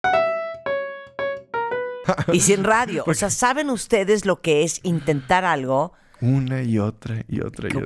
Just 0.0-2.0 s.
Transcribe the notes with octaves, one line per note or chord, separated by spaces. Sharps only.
F#5
E5
C#5
C#5
A#4
B4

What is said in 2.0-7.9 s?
y sin radio. O sea, ¿saben ustedes lo que es intentar algo? Una y otra y otra y otra.